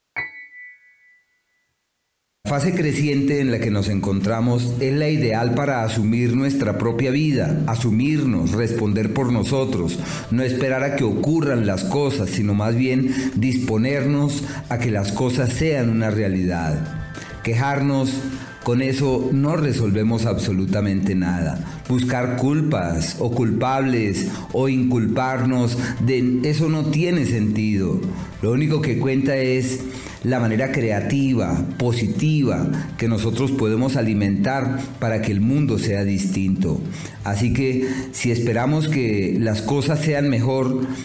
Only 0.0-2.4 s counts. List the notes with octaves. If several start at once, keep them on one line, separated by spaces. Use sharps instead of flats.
B6 C#7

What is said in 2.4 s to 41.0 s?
fase creciente en la que nos encontramos es la ideal para asumir nuestra propia vida, asumirnos, responder por nosotros, no esperar a que ocurran las cosas, sino más bien disponernos a que las cosas sean una realidad. Quejarnos, con eso no resolvemos absolutamente nada. Buscar culpas o culpables o inculparnos, de eso no tiene sentido. Lo único que cuenta es la manera creativa, positiva que nosotros podemos alimentar para que el mundo sea distinto. Así que si esperamos que las cosas sean mejor,